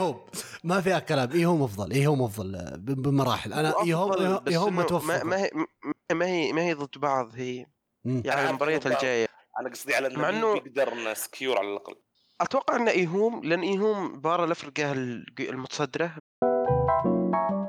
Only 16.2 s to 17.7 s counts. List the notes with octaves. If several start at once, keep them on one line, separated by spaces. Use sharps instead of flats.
B3 G4 B4 E5 F#5
D#2 C3 B4 G5
E5 G5 B5 C6
F#3 A#3 C#4 D#4 F4 C#5
E5 G#5 A#5 C#6
G3 D5